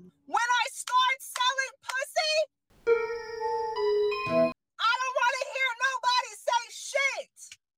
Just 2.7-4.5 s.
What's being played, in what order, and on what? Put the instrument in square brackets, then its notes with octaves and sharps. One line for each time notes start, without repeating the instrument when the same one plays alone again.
[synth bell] A4 A#4
[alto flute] A5
[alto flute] G#4 [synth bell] B5
[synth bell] C6 D#7
[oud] E3 E4 [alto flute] B3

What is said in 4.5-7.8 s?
I don't want to hear nobody say shit.